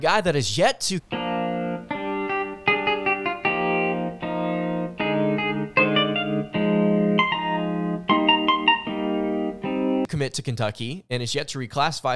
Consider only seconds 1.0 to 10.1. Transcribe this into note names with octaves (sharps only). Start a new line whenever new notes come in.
F3 A#3 D4
G3 D4
G4
G3 D4 G#4
G#4
G4
F4
F3 A#3 D#4 G4
F3 A#3 D#4
D3 G#3 D#4 G#4
G#4
D3 G#3 D#4 C5
D5
F5
F3 G#3 D#4
C6
F3 G#3 D#4 A#5
G3 A#3 D#4 C6
A#5
C6
A#5
G3 A#3 D#4
G3 C4 D#4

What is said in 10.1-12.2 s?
commit to Kentucky and is yet to reclassify,